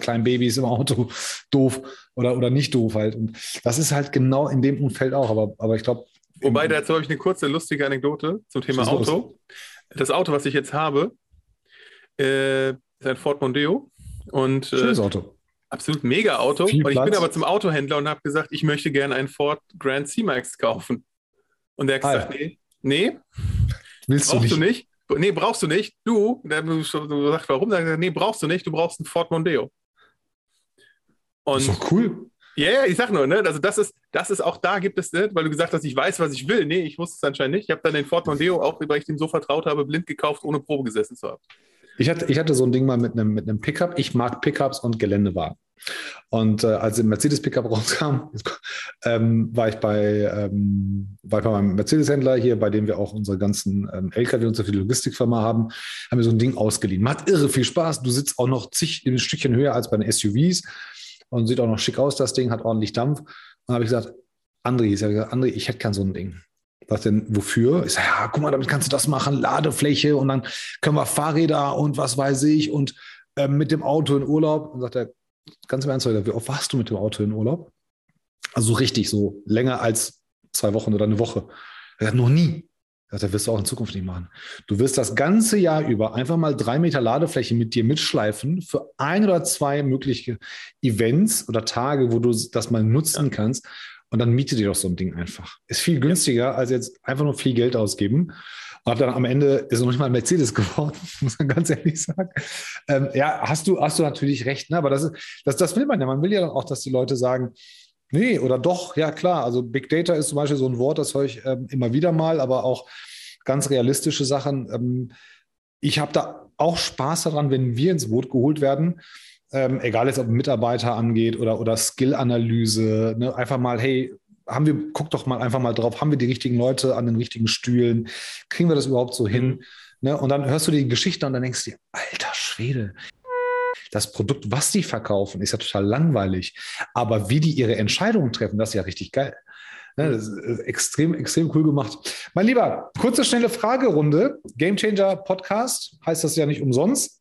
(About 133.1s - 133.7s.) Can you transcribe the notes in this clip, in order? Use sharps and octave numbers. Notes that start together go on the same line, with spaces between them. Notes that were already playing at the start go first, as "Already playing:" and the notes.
B4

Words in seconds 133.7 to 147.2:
das Produkt, was die verkaufen, ist ja total langweilig. Aber wie die ihre Entscheidungen treffen, das ist ja richtig geil. Ne? Das ist extrem, extrem cool gemacht. Mein Lieber, kurze, schnelle Fragerunde. Gamechanger Podcast heißt das ja nicht umsonst.